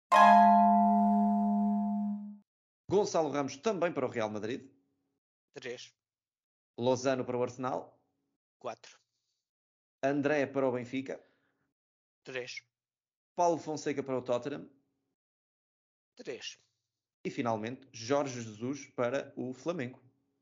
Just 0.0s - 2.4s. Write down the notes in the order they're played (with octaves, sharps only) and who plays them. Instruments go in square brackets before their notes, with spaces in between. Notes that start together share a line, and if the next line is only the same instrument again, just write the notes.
[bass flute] G#3 [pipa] C5 D#5 G#5 [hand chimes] F5 A5 B5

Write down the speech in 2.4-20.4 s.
Gonçalo Ramos também para o Real Madrid? 3. Lozano para o Arsenal? 4. André para o Benfica. 3. Paulo Fonseca para o Tottenham. 3. E finalmente Jorge Jesus para o Flamengo.